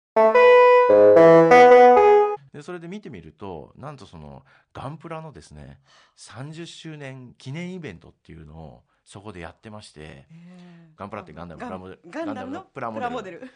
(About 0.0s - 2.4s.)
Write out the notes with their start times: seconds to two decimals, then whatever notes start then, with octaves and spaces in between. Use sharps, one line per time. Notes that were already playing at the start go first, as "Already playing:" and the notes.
0.17 A3
0.35 B4
0.89 G#2
1.16 E3
1.51 B3
1.71 B3
1.96 G#4